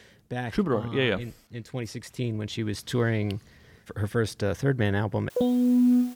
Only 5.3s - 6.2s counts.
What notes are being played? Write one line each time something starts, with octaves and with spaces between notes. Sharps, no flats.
B3 B4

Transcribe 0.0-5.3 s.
Back Troubadour, uh, yeah, yeah. In, in 2016 when she was touring for her first uh, Third Man album.